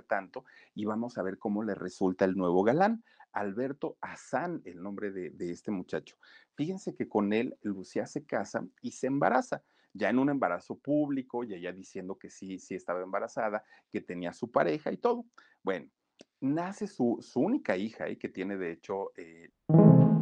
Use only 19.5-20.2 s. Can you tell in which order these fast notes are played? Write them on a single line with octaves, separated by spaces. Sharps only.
D#3 E3 G#3 A3 C3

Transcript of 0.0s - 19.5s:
tanto y vamos a ver cómo le resulta el nuevo galán, Alberto Azán, el nombre de, de este muchacho. Fíjense que con él Lucía se casa y se embaraza ya en un embarazo público, y ella diciendo que sí, sí estaba embarazada, que tenía su pareja y todo. Bueno, nace su, su, única hija, y que tiene de hecho eh,